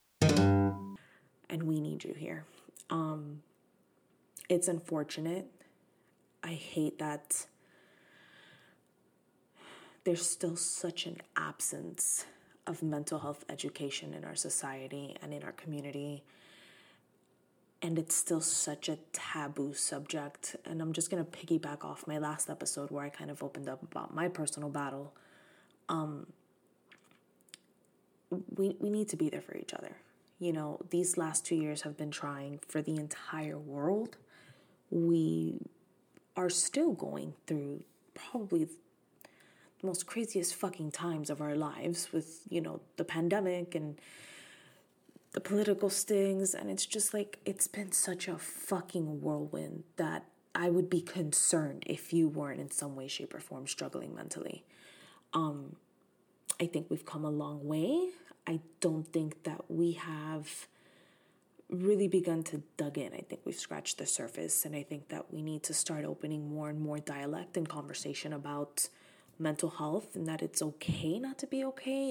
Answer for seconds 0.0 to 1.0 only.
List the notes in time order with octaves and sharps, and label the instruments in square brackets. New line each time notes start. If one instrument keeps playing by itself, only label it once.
[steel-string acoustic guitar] D#3
D3
G2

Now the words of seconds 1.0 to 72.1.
and we need you here. Um, it's unfortunate. I hate that there's still such an absence of mental health education in our society and in our community. And it's still such a taboo subject. And I'm just to piggyback off my last episode where I kind of opened up about my personal battle. Um, we, we need to be there for each other you know, these last two years have been trying for the entire world. We are still going through probably the most craziest fucking times of our lives with, you know, the pandemic and the political stings. And it's just like, it's been such a fucking whirlwind that I would be concerned if you weren't in some way, shape, or form struggling mentally. Um, I think we've come a long way. I don't think that we have really begun to dug in. I think we've scratched the surface, and I think that we need to start opening more and more dialect and conversation about mental health and that it's okay not to be okay.